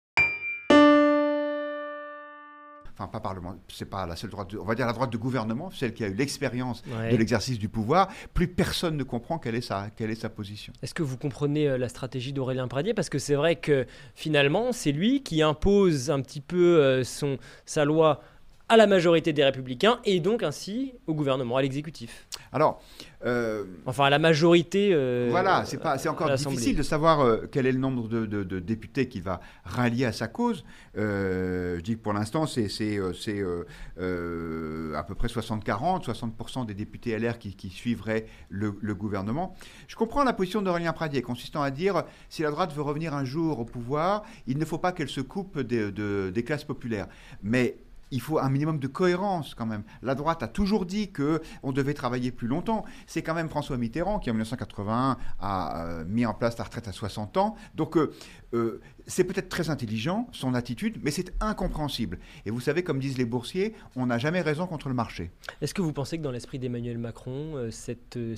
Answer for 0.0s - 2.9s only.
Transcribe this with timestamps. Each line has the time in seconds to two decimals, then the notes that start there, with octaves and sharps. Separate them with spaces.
0.17 D7
0.70 D4